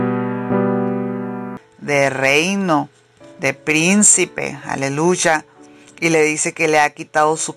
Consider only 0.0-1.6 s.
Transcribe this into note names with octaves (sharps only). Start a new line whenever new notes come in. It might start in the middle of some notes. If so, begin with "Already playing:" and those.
Already playing: B2 G3 B3
B2 G3 B3